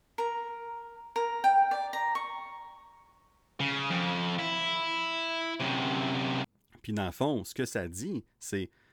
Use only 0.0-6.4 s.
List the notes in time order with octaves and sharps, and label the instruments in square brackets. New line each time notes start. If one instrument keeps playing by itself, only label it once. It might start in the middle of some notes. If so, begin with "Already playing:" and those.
[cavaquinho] A#4
A#4
G5
D5
A#5
C#6
[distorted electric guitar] C#3
F2
E4
F#2 C3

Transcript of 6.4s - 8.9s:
Puis dans le fond, ce que ça dit, c'est